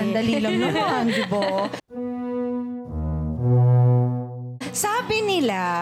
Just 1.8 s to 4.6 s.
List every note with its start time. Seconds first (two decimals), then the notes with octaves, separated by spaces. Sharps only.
1.92 B3
2.87 D#2
3.41 B2